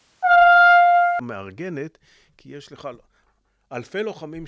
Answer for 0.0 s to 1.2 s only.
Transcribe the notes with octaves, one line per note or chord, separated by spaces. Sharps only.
F5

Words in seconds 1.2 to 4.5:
מארגנת, כי יש לך אלפי לוחמים